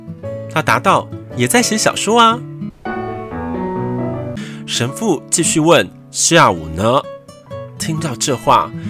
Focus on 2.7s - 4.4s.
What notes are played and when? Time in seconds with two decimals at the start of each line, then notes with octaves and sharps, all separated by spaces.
2.85 A2 F#4 F#5
3.08 A3
3.31 E2
3.54 F#3
3.76 B2
3.98 G1 E4 E5
4.14 D4 D5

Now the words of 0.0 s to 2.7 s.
他答道：“也在写小说啊。”